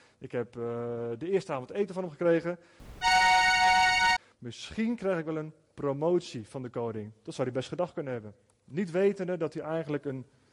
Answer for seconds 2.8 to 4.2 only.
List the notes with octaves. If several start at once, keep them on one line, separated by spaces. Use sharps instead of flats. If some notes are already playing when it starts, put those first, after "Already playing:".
F#5 A#5 C#7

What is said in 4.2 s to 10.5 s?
Misschien krijg ik wel een promotie van de koning. Dat zou hij best gedacht kunnen hebben. Niet wetende dat hij eigenlijk een,